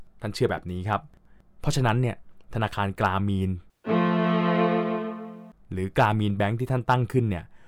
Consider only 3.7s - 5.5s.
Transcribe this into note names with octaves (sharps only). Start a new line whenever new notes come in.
F3 A3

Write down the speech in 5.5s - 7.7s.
หรือกรามีนแบงค์ที่ท่านตั้งขึ้นเนี่ย